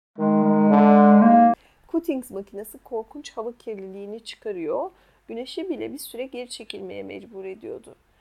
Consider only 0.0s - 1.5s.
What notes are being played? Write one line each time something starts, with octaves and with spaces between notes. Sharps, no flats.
D#3 G#3
G#3
D3
G#2 A#3